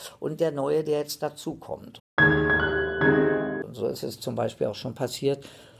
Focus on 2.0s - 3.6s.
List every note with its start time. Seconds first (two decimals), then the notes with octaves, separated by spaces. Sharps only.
2.18 D#2 D#3 G#3 G#6
2.50 G#6
2.60 F#6
3.01 D#3 G#3 C4 D#4 G#6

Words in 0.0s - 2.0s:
und der neue, der jetzt dazukommt.